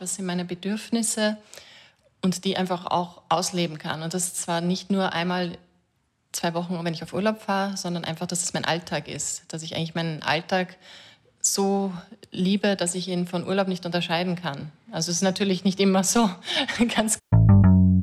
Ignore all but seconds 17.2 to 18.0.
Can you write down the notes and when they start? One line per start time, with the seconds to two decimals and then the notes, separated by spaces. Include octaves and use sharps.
17.33 A1
17.49 G1 G2
17.64 F#2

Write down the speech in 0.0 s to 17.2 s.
was sind meine Bedürfnisse und die einfach auch ausleben kann. Und das zwar nicht nur einmal zwei Wochen, wenn ich auf Urlaub fahre, sondern einfach, dass es mein Alltag ist, dass ich eigentlich meinen Alltag so liebe, dass ich ihn von Urlaub nicht unterscheiden kann. Also es ist natürlich nicht immer so, ganz